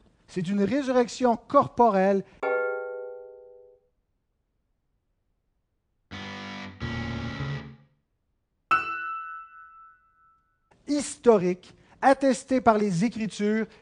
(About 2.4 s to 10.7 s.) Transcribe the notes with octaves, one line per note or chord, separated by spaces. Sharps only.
G4 G#4 B4 D#5 G5 A5
G2 B3
E1 D2 A#2 C#4
C#3
E6 F#6 E7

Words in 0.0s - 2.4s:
C'est une résurrection corporelle,